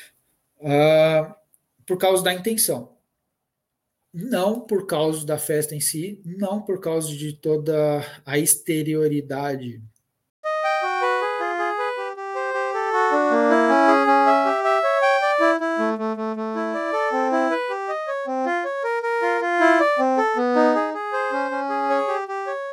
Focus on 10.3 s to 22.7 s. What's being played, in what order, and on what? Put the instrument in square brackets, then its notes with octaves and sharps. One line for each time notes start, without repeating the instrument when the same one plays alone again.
[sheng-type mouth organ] D#5
G5
F#4
B4
G#4
F4
G#4
B4
G4
G4
C5
G4
A4
F#4
D4
A#3
E4
C#4
G#4
C#4
E5
G4
E5
C#5
G5
D5
E4
E4
A3
A3
A3
A3
E4
D5
A4
C4
E4
B4
G4
D#5
C#5
C4
F4
C#5
A#4
A#4
F4
F4
E4
D5
C4
A4
B3
D#4
G#4
G#4
C5
C#4
C#4
G#4
C#5
G4
G4
C#5